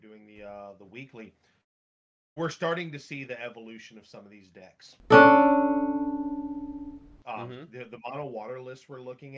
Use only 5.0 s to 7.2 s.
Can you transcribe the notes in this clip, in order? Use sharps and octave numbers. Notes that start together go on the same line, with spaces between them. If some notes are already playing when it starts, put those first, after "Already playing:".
C#4 D4 A4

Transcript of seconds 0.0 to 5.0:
doing the uh, the weekly. We're starting to see the evolution of some of these decks.